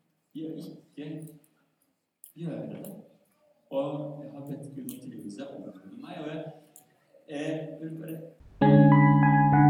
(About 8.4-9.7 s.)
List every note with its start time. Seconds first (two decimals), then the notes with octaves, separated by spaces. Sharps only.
8.61 D3 G#3 C#4 G#5
8.92 B5
9.23 G#5
9.53 D3 F#5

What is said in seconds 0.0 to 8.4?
i å ikke gjøre det. Og jeg har bedt Gud om tilgivelse over meg. Og jeg, jeg,